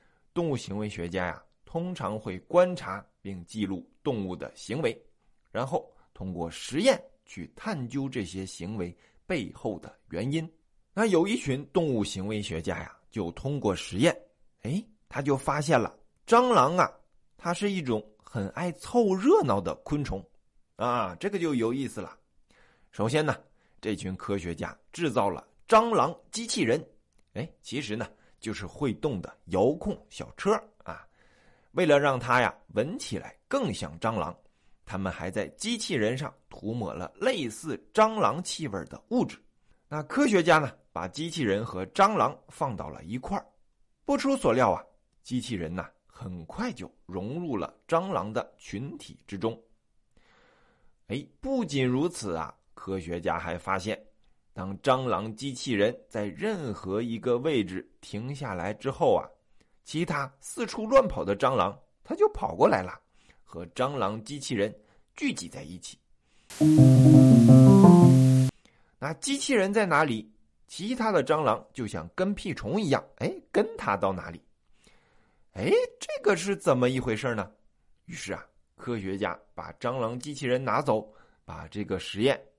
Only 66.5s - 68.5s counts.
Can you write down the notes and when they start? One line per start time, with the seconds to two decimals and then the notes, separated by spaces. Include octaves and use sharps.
66.61 D#3
66.78 C3
66.96 C3
67.05 D#3
67.13 C3
67.30 A#2
67.48 C3
67.66 G3
67.84 F3
68.02 C3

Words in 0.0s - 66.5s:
动物行为学家呀，通常会观察并记录动物的行为，然后通过实验去探究这些行为背后的原因。那有一群动物行为学家呀，就通过实验，哎，他就发现了蟑螂啊，它是一种很爱凑热闹的昆虫。啊，这个就有意思了。首先呢，这群科学家制造了蟑螂机器人。哎，其实呢，就是会动的遥控小车啊。为了让它呀闻起来更像蟑螂，他们还在机器人上涂抹了类似蟑螂气味的物质。那科学家呢，把机器人和蟑螂放到了一块儿。不出所料啊，机器人呢很快就融入了蟑螂的群体之中。哎，不仅如此啊！科学家还发现，当蟑螂机器人在任何一个位置停下来之后啊，其他四处乱跑的蟑螂它就跑过来了，和蟑螂机器人聚集在一起。